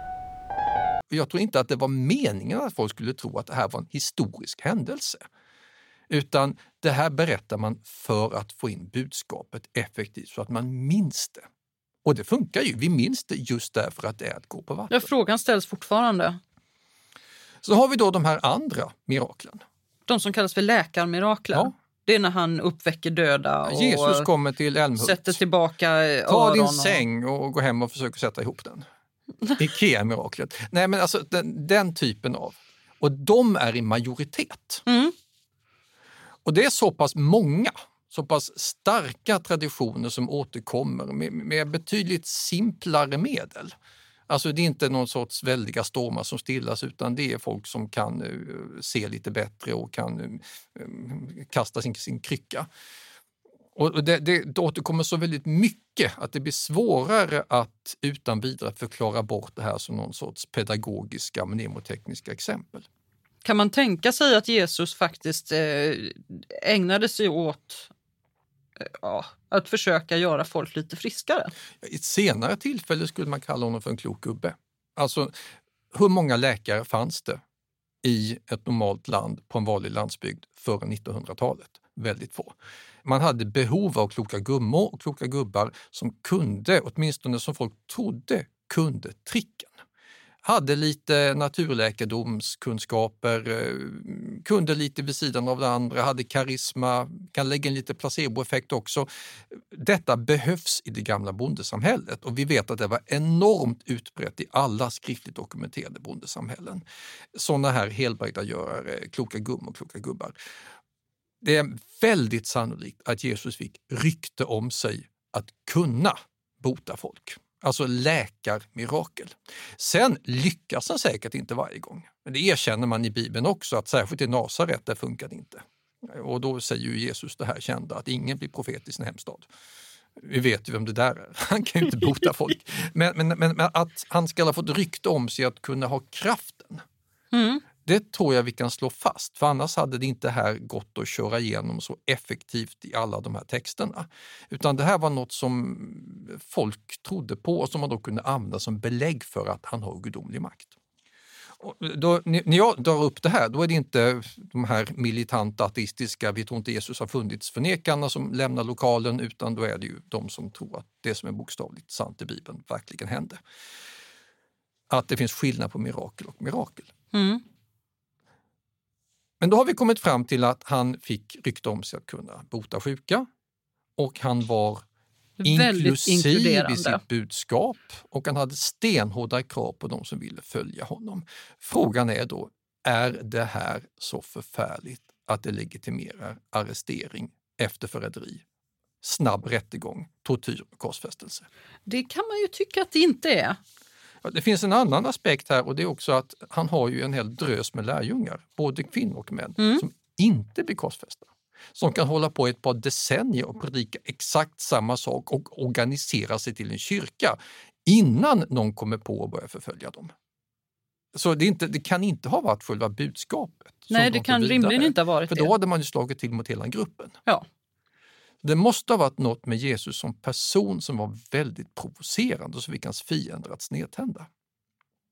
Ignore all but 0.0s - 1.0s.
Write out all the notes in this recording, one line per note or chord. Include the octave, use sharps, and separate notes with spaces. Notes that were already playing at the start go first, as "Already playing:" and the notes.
Already playing: F#5
G5
G#5
G5
F#5
F5